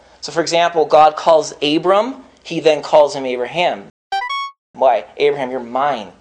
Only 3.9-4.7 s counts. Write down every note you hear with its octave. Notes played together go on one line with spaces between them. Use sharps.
G5
B5
C#6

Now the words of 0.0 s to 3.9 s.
So, for example, God calls Abram, he then calls him Abraham.